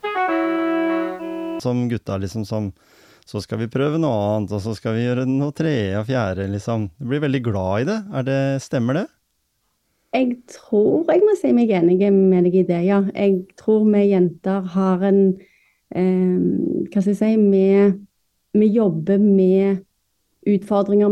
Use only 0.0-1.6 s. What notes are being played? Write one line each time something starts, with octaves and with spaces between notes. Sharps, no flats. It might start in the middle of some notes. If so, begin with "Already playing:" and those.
G#4
F#4
F#3 E4
F#3
F#3
F#3 E4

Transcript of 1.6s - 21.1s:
som gutta liksom som så skal vi prøve noe annet, og så skal vi gjøre noe tredje og fjerde, liksom. Du blir veldig glad i det. Er det stemmer det? Jeg tror jeg må si meg enig med deg i det, ja. Jeg tror vi jenter har en eh, Hva skal jeg si vi, vi jobber med utfordringer